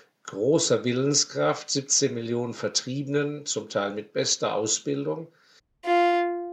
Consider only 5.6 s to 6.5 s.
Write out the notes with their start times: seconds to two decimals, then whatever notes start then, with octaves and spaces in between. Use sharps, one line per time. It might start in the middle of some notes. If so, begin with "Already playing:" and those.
5.85 F4